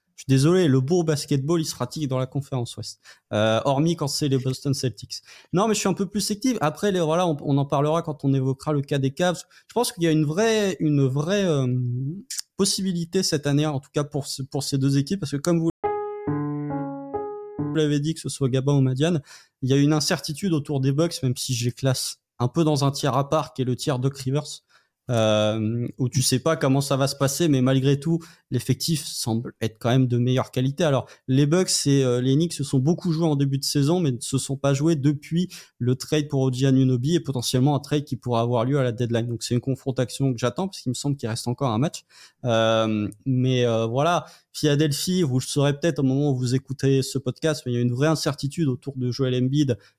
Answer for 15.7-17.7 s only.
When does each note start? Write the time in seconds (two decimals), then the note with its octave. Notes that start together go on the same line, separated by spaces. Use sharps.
15.84 G#4
16.27 D3
16.70 C#4
17.14 G#4
17.58 D3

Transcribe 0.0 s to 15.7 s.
Je suis désolé, le beau basketball, il se pratique dans la conférence Ouest. Euh, hormis quand c'est les Boston Celtics. Non, mais je suis un peu plus sective. Après, les, voilà, on, on, en parlera quand on évoquera le cas des Cavs. Je pense qu'il y a une vraie, une vraie euh, possibilité cette année, en tout cas pour, pour ces deux équipes, parce que comme vous